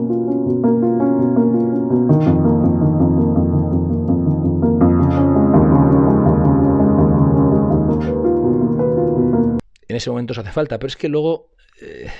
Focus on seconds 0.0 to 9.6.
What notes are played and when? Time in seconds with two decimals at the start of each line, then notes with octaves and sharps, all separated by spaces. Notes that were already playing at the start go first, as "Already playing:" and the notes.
Already playing: B2 A#3 C#4
0.10 F4
0.27 C#4
0.46 B2
0.64 A#3
0.82 F4
1.00 C#4
1.18 B2
1.36 A#3
1.54 F4
1.72 C#4
1.90 B2
2.09 D#3
2.26 F2
2.44 A#3
2.63 F2
2.81 D#3
3.00 F2
3.18 A#3
3.36 F2
3.53 D#3
3.72 F2
3.90 A#3
4.08 F2
4.26 D#3
4.44 F2
4.62 A#3
4.81 F2
4.99 C#3
5.17 C#4
5.35 G#3
5.54 D#2
5.72 C#3
5.89 C#4
6.07 G#3
6.26 D#2
6.44 C#3
6.61 C#4
6.80 G#3
6.98 D#2
7.17 C#3
7.35 C#4
7.52 G#3
7.70 D#2
7.88 A#3
8.07 B4
8.24 F4
8.44 B2
8.61 A#3
8.79 B4
8.97 F4
9.16 B2
9.33 A#3